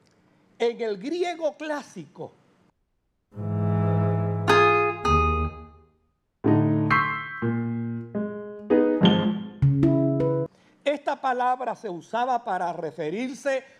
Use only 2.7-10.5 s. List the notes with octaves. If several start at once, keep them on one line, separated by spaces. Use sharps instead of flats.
G#2 E3
F4 G#4
D#2 G#4
A2 D3 D#4
C6 C#6 E6 G6 B6 C7
A#2
G#3
B3 D#4 G#4 B4
G#1 G#2 F3 G#3 G7
C#3
E4
B4